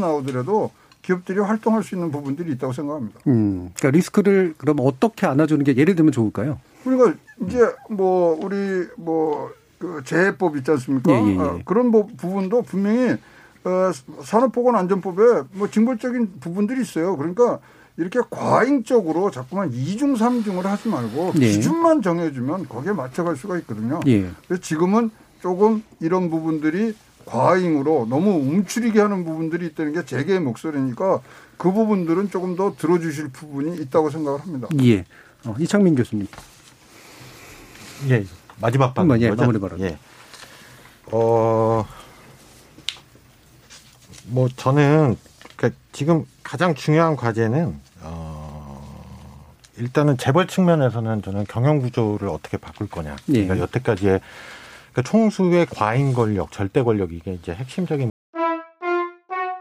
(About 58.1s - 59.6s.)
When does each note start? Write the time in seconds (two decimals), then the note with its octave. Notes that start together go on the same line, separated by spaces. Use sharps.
58.35 E4
58.82 F4
59.30 F#4